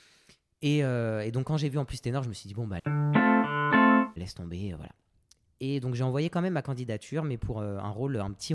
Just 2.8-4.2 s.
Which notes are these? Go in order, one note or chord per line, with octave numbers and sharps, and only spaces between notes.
D3
A3 C4 F4 A4
D3
A3 C4 F4 A4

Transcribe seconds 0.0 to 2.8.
Euh, et, donc quand j'ai vu en plus ténor, je me suis dit bon bah